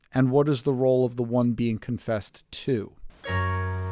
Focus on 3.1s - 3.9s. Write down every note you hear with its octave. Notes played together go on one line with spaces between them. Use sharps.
F#2 A#4 C#5 G#6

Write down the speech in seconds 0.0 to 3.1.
and what is the role of the one being confessed to?